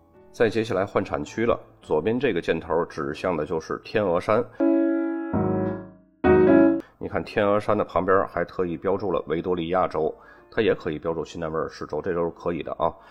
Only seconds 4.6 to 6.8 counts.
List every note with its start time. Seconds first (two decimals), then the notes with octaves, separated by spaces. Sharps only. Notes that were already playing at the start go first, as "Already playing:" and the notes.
Already playing: C#4 E4
5.33 G#1 G#2 F#3
6.24 G#1 G#2 F#3 D#4 F#4
6.47 C#4 E4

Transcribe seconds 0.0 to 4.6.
再接下来换产区了，左边这个箭头指向的就是天鹅山。